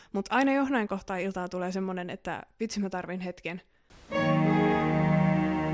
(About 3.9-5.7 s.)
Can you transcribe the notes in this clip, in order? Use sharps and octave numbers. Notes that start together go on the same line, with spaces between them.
D#2 D#3 F#3 C#5
G#4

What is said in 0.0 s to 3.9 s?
mutta aina johdin kohtaa iltaa tulee semmoinen, että vitsi mä tarvin hetken